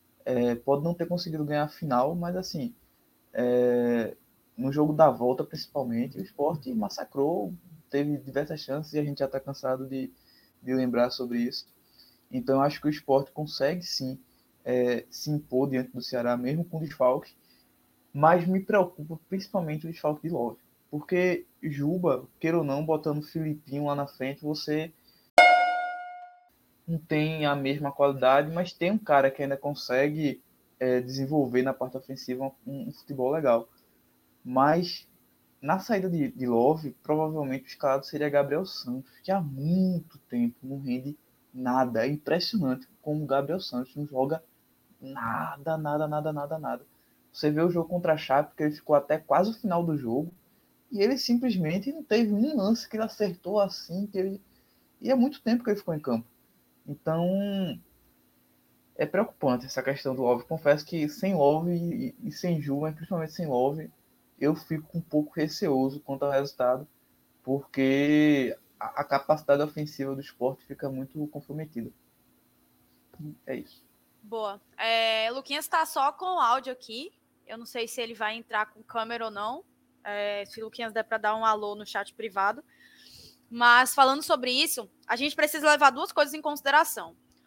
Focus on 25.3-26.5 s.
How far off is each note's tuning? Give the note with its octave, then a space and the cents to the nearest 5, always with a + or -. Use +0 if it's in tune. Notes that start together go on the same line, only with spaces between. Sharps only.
F5 +45